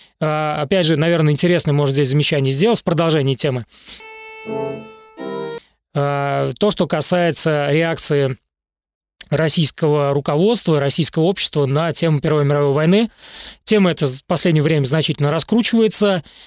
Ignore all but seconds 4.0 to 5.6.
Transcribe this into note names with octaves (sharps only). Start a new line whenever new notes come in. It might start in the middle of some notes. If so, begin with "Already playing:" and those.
Already playing: A4
F2 C#3 E3 A3
D#3 G3 C4 E4 A#4